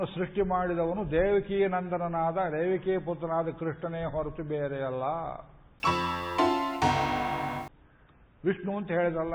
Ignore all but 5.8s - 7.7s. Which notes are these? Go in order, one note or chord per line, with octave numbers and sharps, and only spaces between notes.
F2 B5 C#6 E6 E7
C#4 F4 F#4 E5 A5 C6
G1 C#2 F#5 A#5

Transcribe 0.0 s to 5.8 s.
ಸೃಷ್ಟಿ ಮಾಡಿದವನು ದೇವಿಕೀ ನಂದನನಾದ, ದೇವಿಕಿ ಪುತ್ರನಾದ ಕೃಷ್ಣನೇ ಹೊರತು ಬೇರೆಯಲ್ಲ